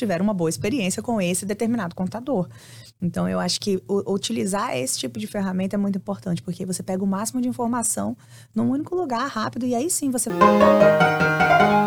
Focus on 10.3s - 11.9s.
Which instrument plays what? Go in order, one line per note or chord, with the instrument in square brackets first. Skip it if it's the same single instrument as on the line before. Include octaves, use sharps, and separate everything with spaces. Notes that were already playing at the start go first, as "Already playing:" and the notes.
Already playing: [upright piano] F3
G#3 C5
D#4 C#5
D#3 D#5
D#3 F#5
D#3
D#3 F#5
F5
G#3 F#5
G#5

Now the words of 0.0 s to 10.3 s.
tiveram uma boa experiência com esse determinado contador. Então, eu acho que utilizar esse tipo de ferramenta é muito importante, porque você pega o máximo de informação num único lugar, rápido, e aí sim você